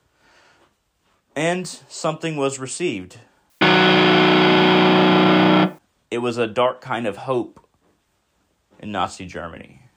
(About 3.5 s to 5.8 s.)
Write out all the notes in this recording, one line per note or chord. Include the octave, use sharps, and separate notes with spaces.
D#3 F#3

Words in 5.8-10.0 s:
It was a dark kind of hope in Nazi Germany.